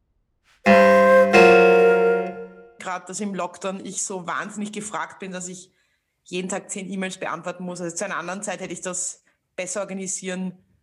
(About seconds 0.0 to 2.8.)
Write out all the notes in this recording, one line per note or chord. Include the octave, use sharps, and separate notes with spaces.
G2 C5
F3 F#3 A#4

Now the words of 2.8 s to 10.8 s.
gerade, dass im Lockdown ich so wahnsinnig gefragt bin, dass ich jeden Tag zehn E-Mails beantworten muss. Also zu einer anderen Zeit hätte ich das besser organisieren